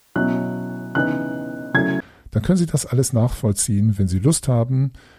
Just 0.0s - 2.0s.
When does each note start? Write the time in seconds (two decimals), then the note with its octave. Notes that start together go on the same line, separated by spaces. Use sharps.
0.15 B2 F#3 C#4 E4 F#6
0.95 C#3 E3 B3 D#4 F#6
1.74 C#3 F#3 A3 E4 G#6